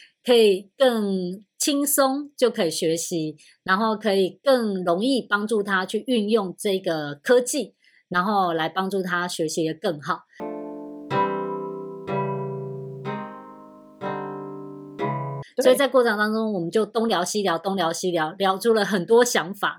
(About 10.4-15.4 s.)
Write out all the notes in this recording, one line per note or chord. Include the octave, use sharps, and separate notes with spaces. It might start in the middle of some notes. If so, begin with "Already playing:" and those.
Already playing: F3 A3 D4
E3 G3 C4 E4
C#3 E3 G3
D#3 G#3 C4 D#4
D3 G3 C4 D#4
C#3 E3 G#3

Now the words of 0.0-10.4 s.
可以更轻松就可以学习，然后可以更容易帮助他去运用这个科技，然后来帮助他学习的更好。